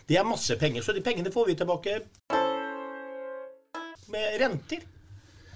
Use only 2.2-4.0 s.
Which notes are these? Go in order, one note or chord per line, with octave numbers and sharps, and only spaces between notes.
C#4 E4 A4 C5
E4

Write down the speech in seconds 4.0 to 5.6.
med renter.